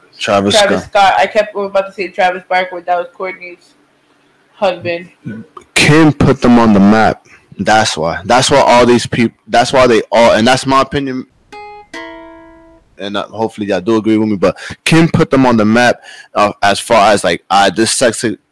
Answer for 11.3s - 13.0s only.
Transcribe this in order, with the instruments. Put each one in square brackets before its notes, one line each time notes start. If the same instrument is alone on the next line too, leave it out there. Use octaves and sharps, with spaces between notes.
[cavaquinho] G#4
E4 A#4 C6 C#6